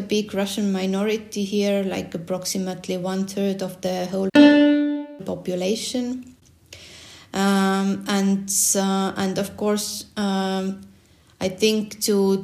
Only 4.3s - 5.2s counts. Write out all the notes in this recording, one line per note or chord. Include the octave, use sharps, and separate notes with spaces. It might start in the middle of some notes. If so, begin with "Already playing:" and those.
D4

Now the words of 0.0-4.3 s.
a big Russian minority here, like approximately one third of the whole